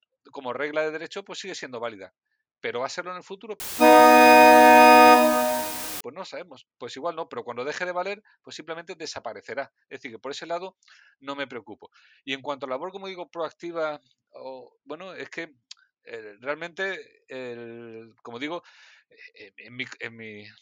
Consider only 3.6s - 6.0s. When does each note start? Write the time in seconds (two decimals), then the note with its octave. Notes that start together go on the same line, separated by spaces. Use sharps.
3.81 B3 D#4 D#6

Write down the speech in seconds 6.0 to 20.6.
Pues no sabemos. Pues igual no, pero cuando deje de valer, pues simplemente desaparecerá. Es decir, que por ese lado no me preocupo. Y en cuanto a labor, como digo, proactiva, o, bueno, es que eh, realmente, el, como digo, en mi, en, mi,